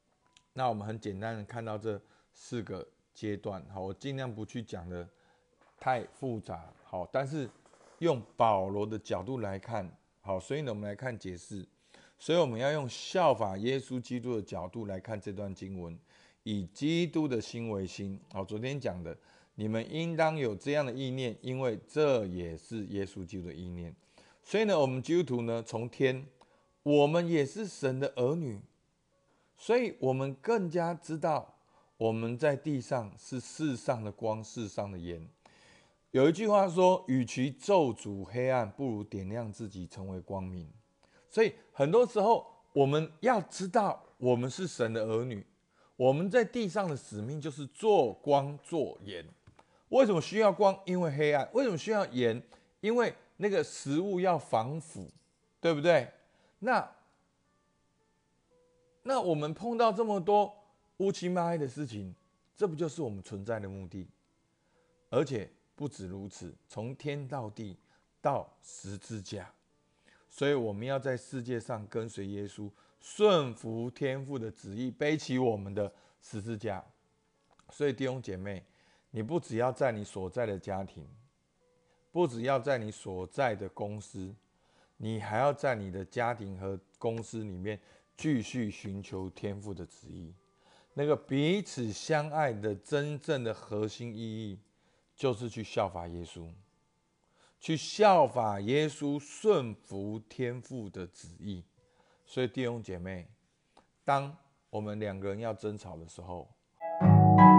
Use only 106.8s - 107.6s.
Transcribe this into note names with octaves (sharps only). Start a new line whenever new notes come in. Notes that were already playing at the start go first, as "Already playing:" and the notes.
Already playing: E5 G#5
G#2 D#3 F#3
F#3 G#5 B5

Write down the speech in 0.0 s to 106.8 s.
那我们很简单的看到这四个。阶段好，我尽量不去讲的太复杂好，但是用保罗的角度来看好，所以呢，我们来看解释，所以我们要用效法耶稣基督的角度来看这段经文，以基督的心为心好。昨天讲的，你们应当有这样的意念，因为这也是耶稣基督的意念。所以呢，我们基督徒呢，从天，我们也是神的儿女，所以我们更加知道。我们在地上是世上的光，世上的盐。有一句话说：“与其咒诅黑暗，不如点亮自己，成为光明。”所以很多时候，我们要知道，我们是神的儿女，我们在地上的使命就是做光做盐。为什么需要光？因为黑暗。为什么需要盐？因为那个食物要防腐，对不对？那那我们碰到这么多乌漆嘛黑的事情，这不就是我们存在的目的？而且不止如此，从天到地到十字架，所以我们要在世界上跟随耶稣，顺服天父的旨意，背起我们的十字架。所以弟兄姐妹，你不只要在你所在的家庭，不只要在你所在的公司，你还要在你的家庭和公司里面继续寻求天父的旨意。那个彼此相爱的真正的核心意义。就是去效法耶稣，去效法耶稣，顺服天父的旨意。所以弟兄姐妹，当我们两个人要争吵的时候，